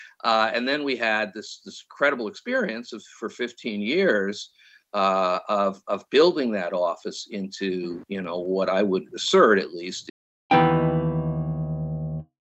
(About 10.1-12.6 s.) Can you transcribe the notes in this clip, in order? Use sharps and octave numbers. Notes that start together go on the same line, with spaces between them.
D#2 E3 B3 D#4 G5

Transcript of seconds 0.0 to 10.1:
uh, and then we had this this incredible experience of for 15 years uh, of of building that office into you know what I would assert at least